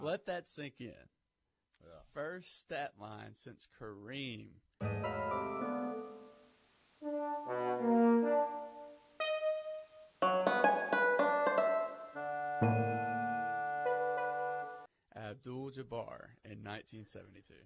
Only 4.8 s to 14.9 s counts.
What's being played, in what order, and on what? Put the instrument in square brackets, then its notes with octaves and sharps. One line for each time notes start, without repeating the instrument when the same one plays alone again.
[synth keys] E2 G#2 [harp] G#3 A3 D#5
[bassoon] F#3 [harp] F5 B5 [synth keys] E6 F6
[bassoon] C3 [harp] D6
[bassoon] D3 [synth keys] B3
[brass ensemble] D4
B2
A#3
D4
[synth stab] D#5
[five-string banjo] F#3
B3
G#5
B4
D4
C5
E5
[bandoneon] D3 D4
[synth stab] A2 A#3 D#7
B4
B4